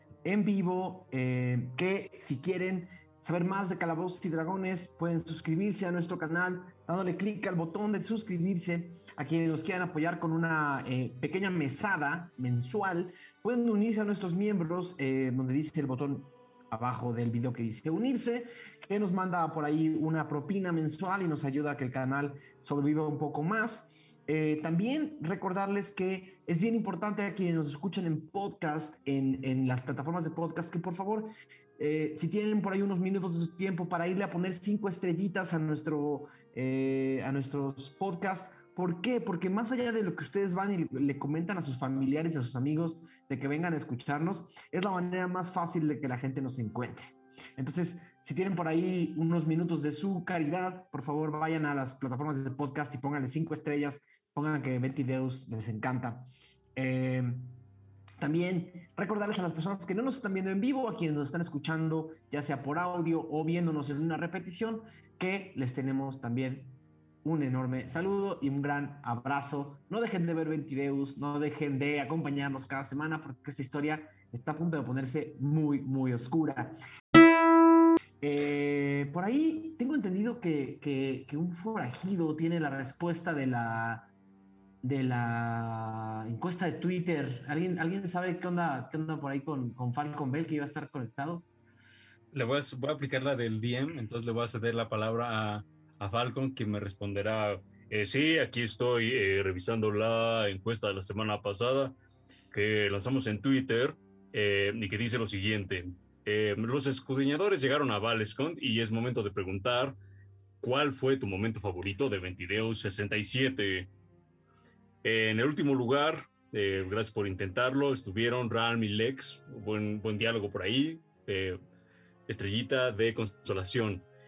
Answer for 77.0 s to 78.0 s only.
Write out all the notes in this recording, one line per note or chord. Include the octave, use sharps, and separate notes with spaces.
E4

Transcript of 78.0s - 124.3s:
Eh, por ahí tengo entendido que, que, un forajido tiene la respuesta de la, de la encuesta de Twitter. ¿Alguien, ¿alguien sabe qué onda, qué onda por ahí con, con Falcon Bell que iba a estar conectado? Le voy a, voy a aplicar la del DM, entonces le voy a ceder la palabra a, a Falcon que me responderá eh, sí, aquí estoy eh, revisando la encuesta de la semana pasada que lanzamos en Twitter eh, y que dice lo siguiente. los escudriñadores llegaron a Valescont y es momento de preguntar cuál fue tu momento favorito de Ventideus 67. En el último lugar, gracias por intentarlo, estuvieron Ralm y Lex, buen, buen diálogo por ahí, estrellita de consolación.